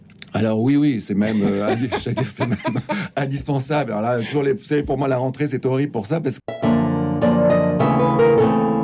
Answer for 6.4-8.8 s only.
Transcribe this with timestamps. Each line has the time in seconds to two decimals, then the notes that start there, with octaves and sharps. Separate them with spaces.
6.48 E5
6.62 F#2 D3 F3 A#3 E5
7.21 F#2 D3 F3 A#3 D5
7.50 D#5
7.79 D#2 C#3 E3 A3 C4 E5
7.99 B4
8.19 A#4
8.37 D#2 C#3 E3 A3 C4 A4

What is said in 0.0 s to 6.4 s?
Alors oui, oui, c'est même, euh, c'est même indispensable. Alors là, toujours les, vous savez, pour moi, la rentrée, c'est horrible pour ça parce